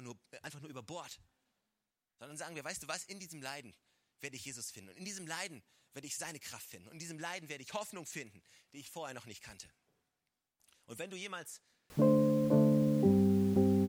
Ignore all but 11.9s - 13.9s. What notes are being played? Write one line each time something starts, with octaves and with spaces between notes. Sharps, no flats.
D3 A3 D4 C5
D3 A3 D4 C5
G2 G3 C4 G4
G2 G3 C4 G4